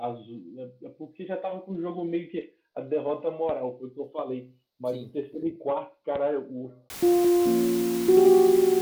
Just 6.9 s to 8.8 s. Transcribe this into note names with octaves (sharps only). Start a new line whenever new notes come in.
F4
F4
F3 A#3 C#4
F#4
G4
F#4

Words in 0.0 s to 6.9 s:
As, é porque já tava com o jogo meio que a derrota moral, foi o que eu falei. Mas Sim. no terceiro e quarto, cara, o,